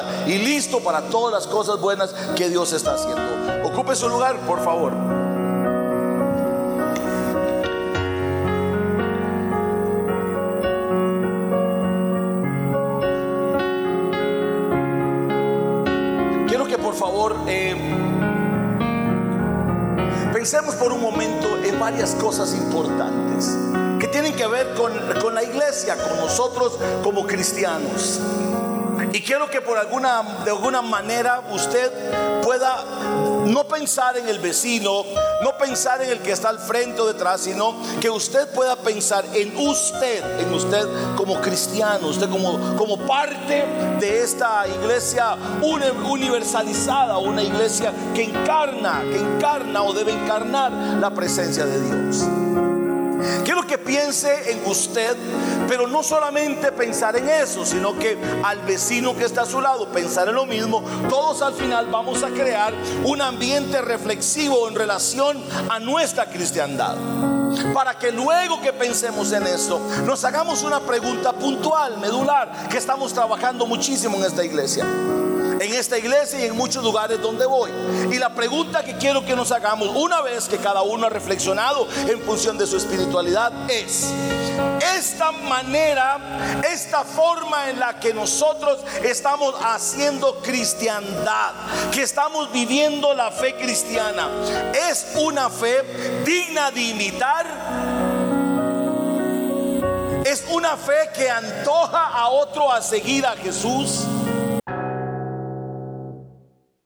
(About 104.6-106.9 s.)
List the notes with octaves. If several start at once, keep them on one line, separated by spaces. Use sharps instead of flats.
C2 F#3 G#5